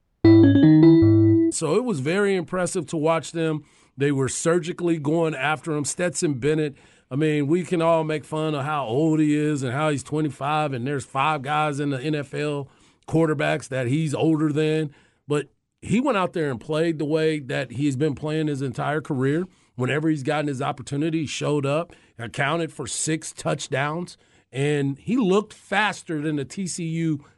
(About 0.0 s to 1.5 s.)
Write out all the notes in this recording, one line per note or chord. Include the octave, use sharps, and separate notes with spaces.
G#2 E4
C#4
C#4
D#3 D#4
E4
G#2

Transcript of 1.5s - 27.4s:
So it was very impressive to watch them. They were surgically going after him. Stetson Bennett. I mean, we can all make fun of how old he is and how he's 25, and there's five guys in the NFL quarterbacks that he's older than. But he went out there and played the way that he's been playing his entire career. Whenever he's gotten his opportunity, he showed up, accounted for six touchdowns, and he looked faster than the TCU